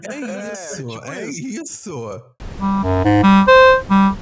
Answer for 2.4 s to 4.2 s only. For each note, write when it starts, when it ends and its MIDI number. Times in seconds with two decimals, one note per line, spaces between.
2.61 2.79 55
2.84 3.04 42
3.05 3.22 44
3.23 3.41 55
3.48 3.75 72
3.90 4.08 55